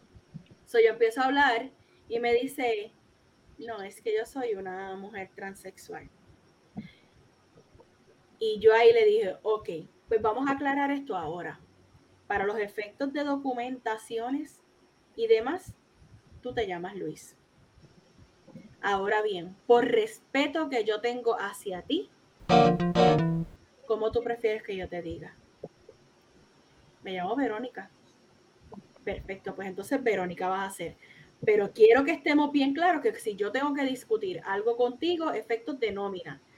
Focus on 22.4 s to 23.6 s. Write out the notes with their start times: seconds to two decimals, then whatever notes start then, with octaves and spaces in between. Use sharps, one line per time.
22.50 D3 F3 F#3 A#3 D4
22.65 F3
22.80 F3
22.95 D3 F3 F#3 A#3 D4
23.08 D#3
23.18 E3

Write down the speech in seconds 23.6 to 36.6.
¿cómo tú prefieres que yo te diga? Me llamo Verónica. Perfecto, pues entonces Verónica vas a ser. Pero quiero que estemos bien claros que si yo tengo que discutir algo contigo, efectos de nómina,